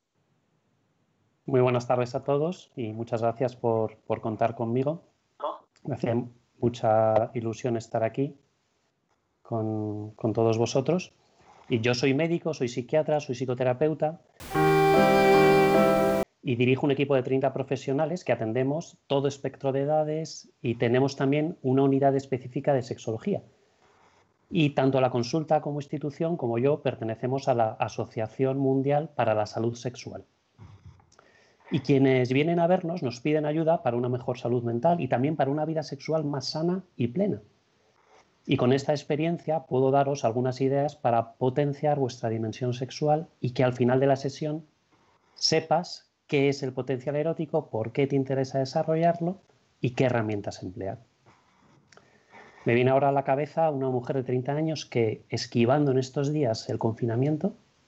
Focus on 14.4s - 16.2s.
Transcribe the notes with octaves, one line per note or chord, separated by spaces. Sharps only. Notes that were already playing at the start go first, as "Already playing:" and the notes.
D#3 G4
G3 C4 E4
D#3
G3 C4 E4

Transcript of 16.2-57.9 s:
y dirijo un equipo de 30 profesionales que atendemos todo espectro de edades y tenemos también una unidad específica de sexología. Y tanto la consulta como institución como yo pertenecemos a la Asociación Mundial para la Salud Sexual. Y quienes vienen a vernos nos piden ayuda para una mejor salud mental y también para una vida sexual más sana y plena. Y con esta experiencia puedo daros algunas ideas para potenciar vuestra dimensión sexual y que al final de la sesión sepas qué es el potencial erótico, por qué te interesa desarrollarlo y qué herramientas emplear. Me viene ahora a la cabeza una mujer de 30 años que, esquivando en estos días el confinamiento,